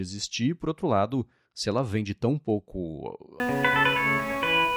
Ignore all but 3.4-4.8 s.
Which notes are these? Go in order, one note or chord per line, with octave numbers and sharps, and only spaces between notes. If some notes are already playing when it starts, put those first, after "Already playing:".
Already playing: B3
C#3
B4
C#3 A4
B4
A3 C#5
C#4
E3 B4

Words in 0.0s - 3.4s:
existir. Por outro lado, se ela vende tão pouco